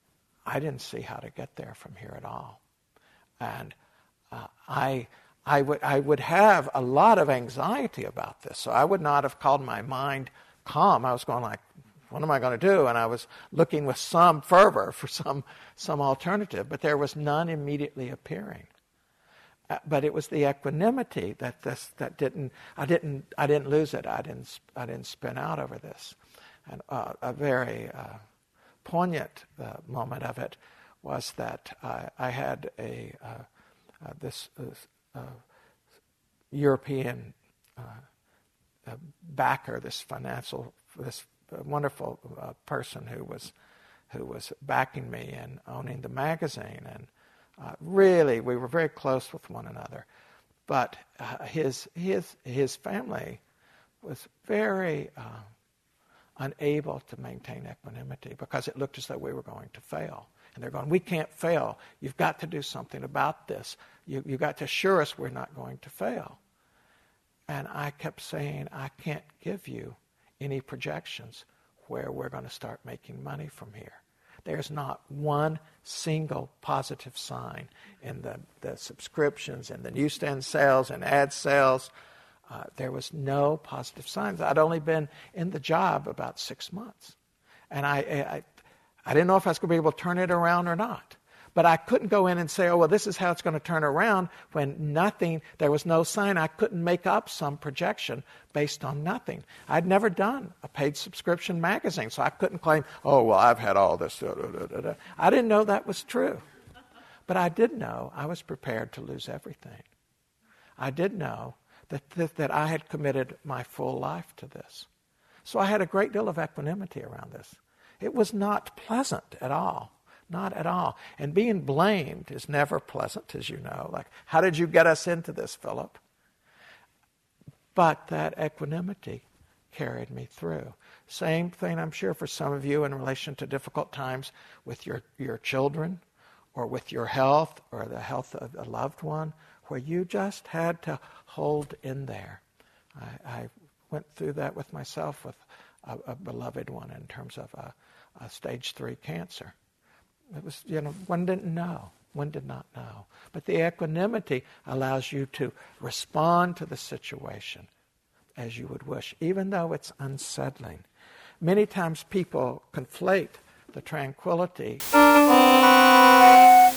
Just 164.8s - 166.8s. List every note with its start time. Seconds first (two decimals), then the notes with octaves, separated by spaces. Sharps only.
164.93 D4 A#4
165.29 B3 C4
165.62 B3 B4 C#6
166.20 F#5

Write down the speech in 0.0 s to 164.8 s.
I didn't see how to get there from here at all, and uh, I I would, I would have a lot of anxiety about this. So I would not have called my mind calm. I was going like, what am I going to do? And I was looking with some fervor for some, some alternative, but there was none immediately appearing. Uh, but it was the equanimity that this, that didn't, I didn't, I didn't lose it. I didn't, I didn't spin out over this. And uh, a very uh, poignant uh, moment of it was that I, I had a, uh, uh, this, this uh, European uh, uh, backer, this financial, this wonderful uh, person who was who was backing me and owning the magazine, and uh, really we were very close with one another. But uh, his his his family was very unable to maintain equanimity because it looked as though we were going to fail. And they're going, We can't fail. You've got to do something about this. You, you've got to assure us we're not going to fail. And I kept saying, I can't give you any projections where we're going to start making money from here. There's not one single positive sign in the, the subscriptions and the newsstand sales and ad sales uh, there was no positive signs. I'd only been in the job about six months. And I, I, I didn't know if I was going to be able to turn it around or not. But I couldn't go in and say, oh, well, this is how it's going to turn around when nothing, there was no sign. I couldn't make up some projection based on nothing. I'd never done a paid subscription magazine, so I couldn't claim, oh, well, I've had all this. I didn't know that was true. But I did know I was prepared to lose everything. I did know that, that, that I had committed my full life to this. So I had a great deal of equanimity around this. It was not pleasant at all. Not at all. And being blamed is never pleasant, as you know. Like, how did you get us into this, Phillip? But that equanimity carried me through. Same thing, I'm sure, for some of you in relation to difficult times with your, your children or with your health or the health of a loved one, where you just had to hold in there. I, I went through that with myself with a, a beloved one in terms of a, stage three cancer. It was, you know, one didn't know. One did not know. But the equanimity allows you to respond to the situation as you would wish, even though it's unsettling. Many times people conflate the tranquility